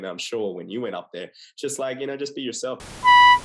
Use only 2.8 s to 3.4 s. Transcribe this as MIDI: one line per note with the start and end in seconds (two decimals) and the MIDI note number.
3.05 3.34 83